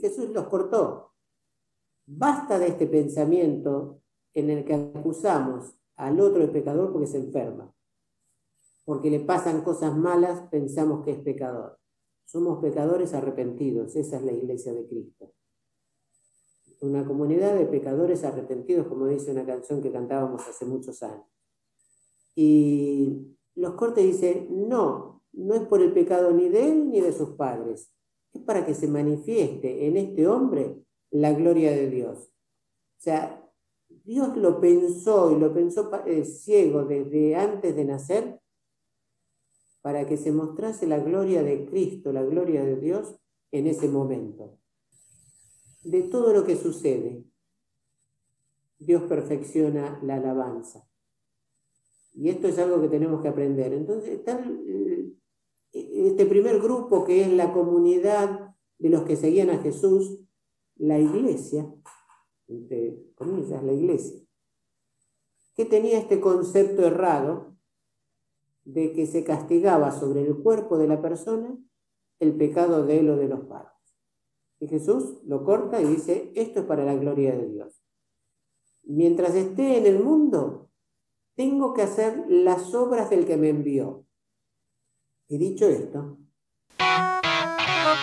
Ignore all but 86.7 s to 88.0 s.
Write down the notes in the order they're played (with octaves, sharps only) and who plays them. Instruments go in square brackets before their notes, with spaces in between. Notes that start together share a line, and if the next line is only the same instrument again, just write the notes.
[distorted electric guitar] E3 [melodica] F#4
[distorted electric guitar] D#3 [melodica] E4
[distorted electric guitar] C#3 [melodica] F#4
[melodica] E4
D#4